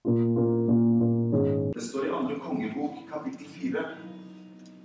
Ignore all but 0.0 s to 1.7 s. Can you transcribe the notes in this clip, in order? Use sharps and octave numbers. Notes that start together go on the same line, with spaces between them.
A#2 A#3 F4
A#2 A#3 F4
A#2 A#3 F4
A#2 A#3 F4
G#2 D#3 C#4 G#4 C#5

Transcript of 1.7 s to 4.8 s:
Det står i andre kongebok, kapittel 4.